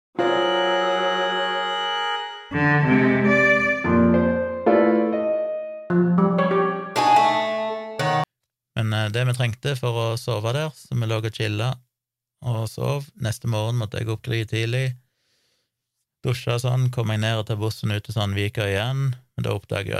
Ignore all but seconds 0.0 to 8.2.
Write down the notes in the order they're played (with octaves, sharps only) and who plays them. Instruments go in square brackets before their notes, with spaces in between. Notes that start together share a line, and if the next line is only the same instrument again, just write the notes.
[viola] F#3 [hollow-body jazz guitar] F4 C5 D5 [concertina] G#4 A#4 F#6
[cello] D3
C3 G#3
D5
[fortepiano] F2 A#2 C6
C5
A3 E4 F4 A4 B4 D5
D#5
[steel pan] F3
G3
C#5
G4
[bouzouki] D4 D#4 F#4 G#5
A3
D#3 C#5 F#5